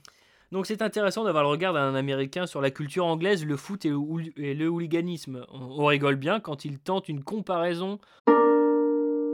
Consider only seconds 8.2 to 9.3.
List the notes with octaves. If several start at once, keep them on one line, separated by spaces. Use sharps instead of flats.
D4 A#4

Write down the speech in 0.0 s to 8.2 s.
Donc c'est intéressant d'avoir le regard d'un Américain sur la culture anglaise, le foot et le, hooliganisme. On, rigole bien quand il tente une comparaison